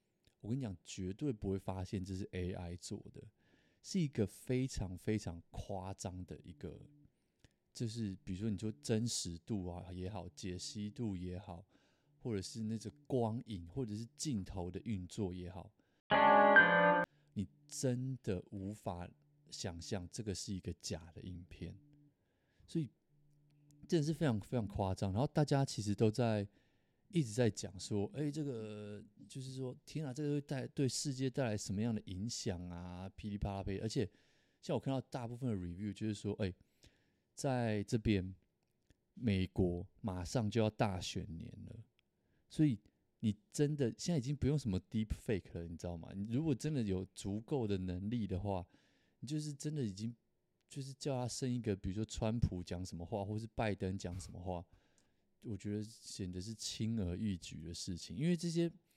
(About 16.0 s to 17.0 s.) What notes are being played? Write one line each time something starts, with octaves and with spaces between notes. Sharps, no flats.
G#3 C#4 D4 F#4
F3 D4 B4 G6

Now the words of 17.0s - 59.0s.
你真的无法想象这个是一个假的影片，所以真的是非常非常夸张。然后大家其实都在一直在讲说，哎，这个就是说，天啊，这个会带对世界带来什么样的影响啊？噼里啪啦噼，而且。像我看到大部分的 review 就是说，哎，在这边美国马上就要大选年了，所以 你真的现在已经不用什么 deep fake 了，你知道吗？你如果真的有足够的能力的话，你就是真的已经就是叫他生一个，比如说川普讲什么话，或是拜登讲什么话，我觉得显得是轻而易举的事情，因为这些